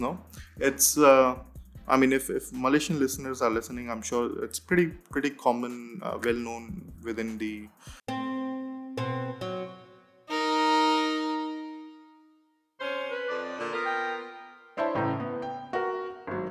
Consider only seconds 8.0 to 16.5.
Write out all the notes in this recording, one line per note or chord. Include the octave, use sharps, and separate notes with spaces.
C4
B2 C4
F#3
D#4 A#4
C3 C#4 C5
B4
F2 D5
A#2 D3 A4
B3 F4 A#4
G5
D4 E4 C5 C#5 E5 A5
A1 A2 C#3 A#5
B3
G5
F#4 A#4
G#1 F#3